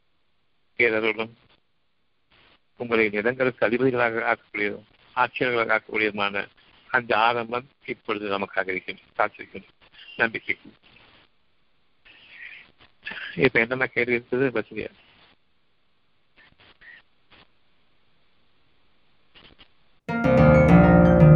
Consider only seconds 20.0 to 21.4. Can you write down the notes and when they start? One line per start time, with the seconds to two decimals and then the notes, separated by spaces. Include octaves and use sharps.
20.08 A#3
20.24 C2
20.37 D#2
20.54 C#7
20.68 A#1
20.83 A#4
21.05 G6
21.20 D#3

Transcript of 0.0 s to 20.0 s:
பேரர்களும் உங்களை நிலங்களுக்கு அதிபதிகளாக ஆக்கக்கூடியதும் ஆட்சியர்களாக ஆக்கக்கூடியதுமான அந்த ஆரம்பம் இப்பொழுது நமக்காக இருக்கின்றது காத்திருக்கின்றது நம்பிக்கை இப்ப என்னென்ன கேள்வி இருக்குது வசதியா